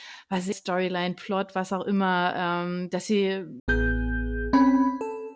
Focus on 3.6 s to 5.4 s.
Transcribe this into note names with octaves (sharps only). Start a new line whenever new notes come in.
A1 B3 G#4 G6
C4 C#4 B5
A4